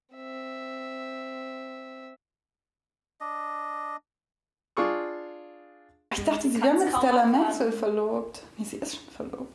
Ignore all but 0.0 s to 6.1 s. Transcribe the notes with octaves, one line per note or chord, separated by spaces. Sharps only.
C4 E5
D4 D#5
D4 F4 G#4 C#6 D#6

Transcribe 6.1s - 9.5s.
Ach, ich dachte, sie wäre mit Stella. Maxwell verlobt. Nee, sie ist schon verlobt.